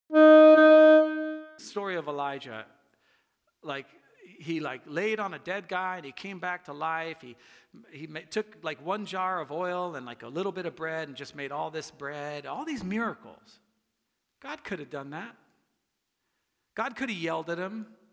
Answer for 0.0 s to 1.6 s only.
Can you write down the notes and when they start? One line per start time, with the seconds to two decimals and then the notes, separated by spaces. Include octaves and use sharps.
0.13 D#4
0.56 D#4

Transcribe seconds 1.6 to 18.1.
story of Elijah, like he like laid on a dead guy and he came back to life. He, he took like one jar of oil and like a little bit of bread and just made all this bread, all these miracles. God could have done that. God could have yelled at him,